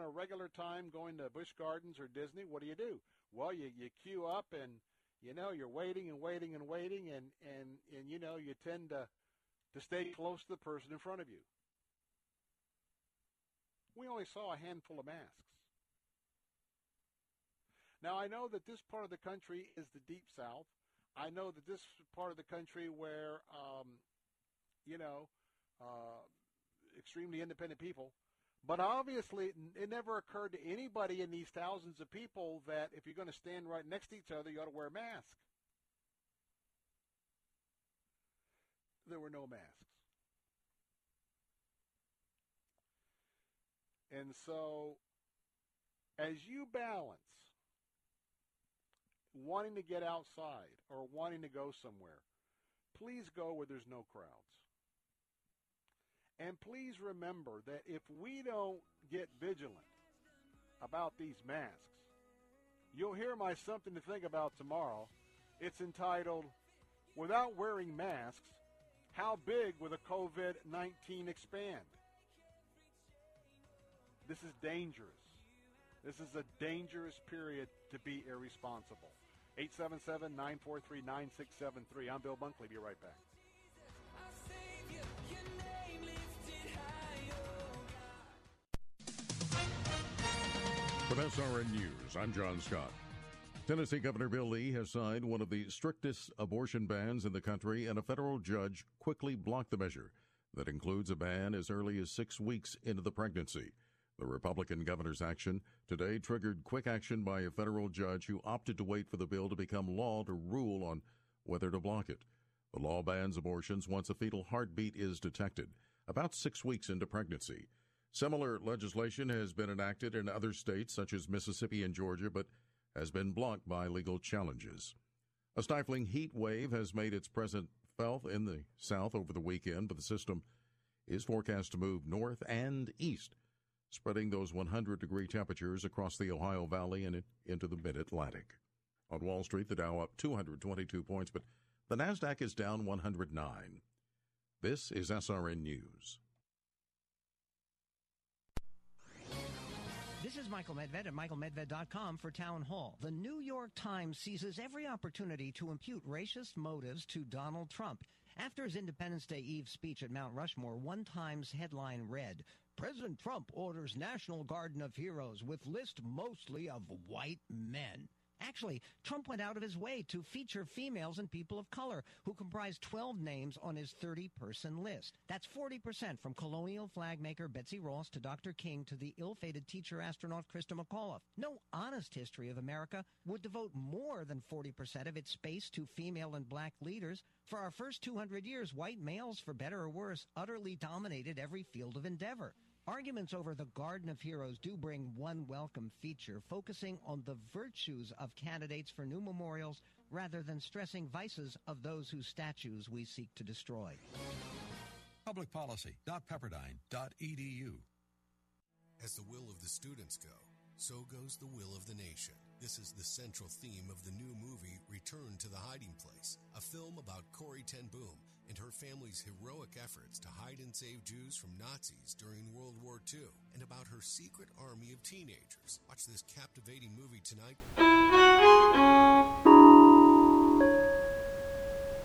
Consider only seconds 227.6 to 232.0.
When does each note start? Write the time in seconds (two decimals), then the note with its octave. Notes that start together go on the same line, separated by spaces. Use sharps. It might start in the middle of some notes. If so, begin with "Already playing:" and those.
227.77 E4
228.11 F#4 F#5
228.40 G#4 C6
228.73 C#4
229.45 D4 E4 F#4 G#4 A#5
230.61 C#5